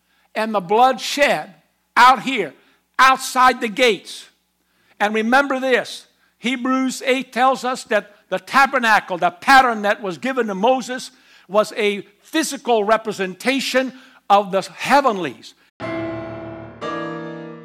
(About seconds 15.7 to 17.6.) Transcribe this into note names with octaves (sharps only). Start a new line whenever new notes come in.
D1 A#2 E4 C7
E3 A#3 D4 D5 D#5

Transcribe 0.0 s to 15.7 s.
and the blood shed out here, outside the gates. And remember this Hebrews 8 tells us that the tabernacle, the pattern that was given to Moses, was a physical representation of the heavenlies.